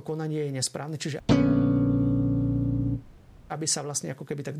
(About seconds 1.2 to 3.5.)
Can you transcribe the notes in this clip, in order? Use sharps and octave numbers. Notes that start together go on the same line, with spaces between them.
A#1 D3 B3 C#4